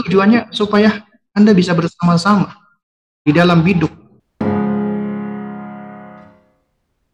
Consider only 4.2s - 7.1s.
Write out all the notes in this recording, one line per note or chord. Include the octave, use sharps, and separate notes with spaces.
G#2 C#3 F3 G#3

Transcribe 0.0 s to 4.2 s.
tujuannya supaya Anda bisa bersama-sama di dalam hidup,